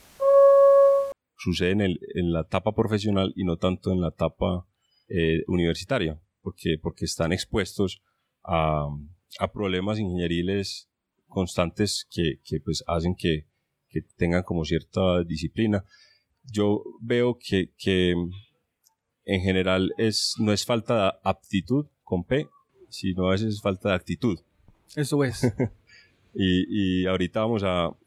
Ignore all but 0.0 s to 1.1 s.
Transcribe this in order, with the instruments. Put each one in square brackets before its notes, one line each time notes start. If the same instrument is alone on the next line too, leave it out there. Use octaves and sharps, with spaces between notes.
[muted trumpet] C#5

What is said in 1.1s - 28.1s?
sucede en, el, en, la etapa profesional y no tanto en la etapa eh, universitaria, porque, porque están expuestos a, a problemas ingenieriles constantes que, que pues hacen que, que, tengan como cierta disciplina. Yo veo que, que en general es, no es falta de aptitud con P, sino a veces es falta de actitud. Eso es. Y, y ahorita vamos a,